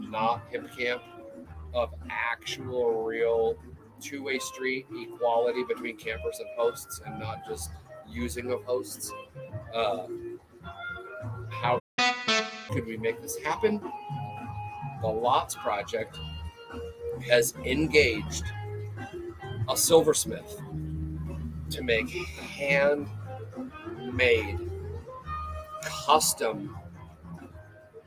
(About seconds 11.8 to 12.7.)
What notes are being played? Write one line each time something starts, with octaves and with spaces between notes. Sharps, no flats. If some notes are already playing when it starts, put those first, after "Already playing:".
B3
A3